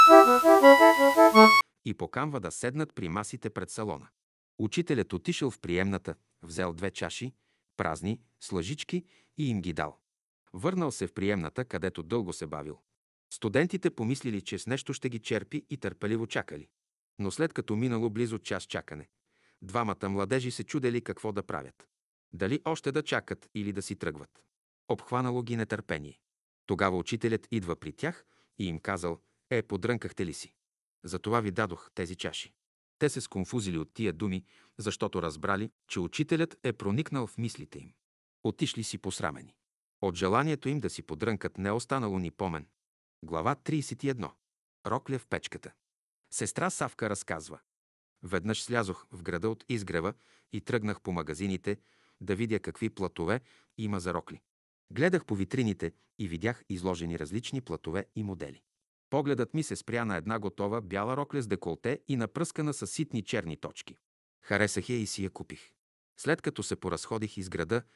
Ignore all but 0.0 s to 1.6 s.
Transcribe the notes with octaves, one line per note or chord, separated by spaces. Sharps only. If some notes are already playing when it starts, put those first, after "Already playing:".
Already playing: E6
E4 G4
B3
E4 G4
C#4 B5
E4 A4
C#4
E4 A4
A3 C#6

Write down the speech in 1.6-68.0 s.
и покамва да седнат при масите пред салона. Учителят отишъл в приемната, взел две чаши, празни, с лъжички и им ги дал. Върнал се в приемната, където дълго се бавил. Студентите помислили, че с нещо ще ги черпи и търпеливо чакали. Но след като минало близо час чакане, двамата младежи се чудели какво да правят. Дали още да чакат или да си тръгват. Обхванало ги нетърпение. Тогава учителят идва при тях и им казал, е, подрънкахте ли си? Затова ви дадох тези чаши. Те се сконфузили от тия думи, защото разбрали, че учителят е проникнал в мислите им. Отишли си посрамени. От желанието им да си подрънкат не е останало ни помен. Глава 31. Рокля в печката. Сестра Савка разказва. Веднъж слязох в града от изгрева и тръгнах по магазините да видя какви платове има за рокли. Гледах по витрините и видях изложени различни платове и модели. Погледът ми се спря на една готова бяла рокля с деколте и напръскана с ситни черни точки. Харесах я и си я купих. След като се поразходих из града,